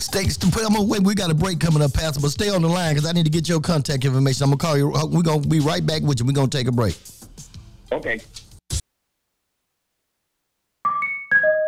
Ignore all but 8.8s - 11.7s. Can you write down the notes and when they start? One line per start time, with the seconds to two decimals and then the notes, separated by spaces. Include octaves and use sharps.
10.85 D6
11.02 C#7
11.31 G#6
11.43 D#5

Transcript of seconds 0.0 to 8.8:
Stay, st- I'm gonna wait. We got a break coming up, Pastor, but stay on the line because I need to get your contact information. I'm gonna call you. We're gonna be right back with you. We're gonna take a break. Okay.